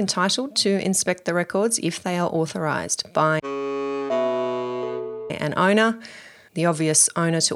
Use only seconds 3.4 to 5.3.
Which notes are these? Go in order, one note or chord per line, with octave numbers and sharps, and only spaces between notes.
C#3
B2 E5
A4